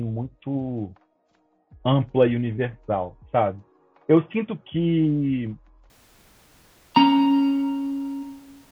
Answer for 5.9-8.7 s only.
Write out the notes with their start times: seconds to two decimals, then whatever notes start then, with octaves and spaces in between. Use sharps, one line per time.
6.96 C#4 A#5